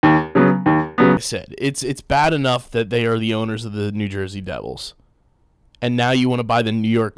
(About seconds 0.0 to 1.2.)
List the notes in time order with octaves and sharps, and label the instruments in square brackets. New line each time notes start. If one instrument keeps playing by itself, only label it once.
[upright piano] D#2
C#3 F#3 B3
D#2
C#3 F#3 B3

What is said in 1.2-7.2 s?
said, it's it's bad enough that they are the owners of the New Jersey Devils, and now you want to buy the New York